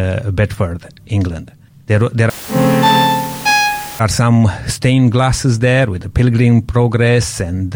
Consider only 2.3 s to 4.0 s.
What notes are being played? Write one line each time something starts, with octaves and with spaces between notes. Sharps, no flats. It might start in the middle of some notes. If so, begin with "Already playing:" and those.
C#3 F3 A3 C4
A5
G#5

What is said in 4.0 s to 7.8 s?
are some stained glasses there with the pilgrim progress and